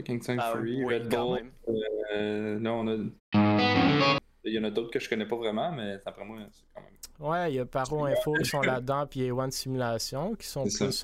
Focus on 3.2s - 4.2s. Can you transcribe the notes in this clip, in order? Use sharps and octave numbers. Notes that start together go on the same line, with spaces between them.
G#2
B3
F2 C#3
D3
G#4 C#5